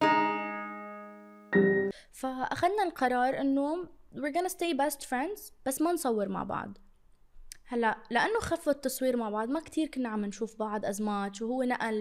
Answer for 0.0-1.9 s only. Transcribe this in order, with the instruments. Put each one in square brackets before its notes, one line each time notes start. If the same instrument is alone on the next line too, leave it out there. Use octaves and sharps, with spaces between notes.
[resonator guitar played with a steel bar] G#3 D#4
[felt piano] G3 A#6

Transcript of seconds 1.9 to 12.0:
فأخذنا القرار إنه we're gonna stay best friends بس ما نصور مع بعض. هلأ لأنه خف التصوير مع بعض ما كتير كنا عم نشوف بعض ازمات وهو نقل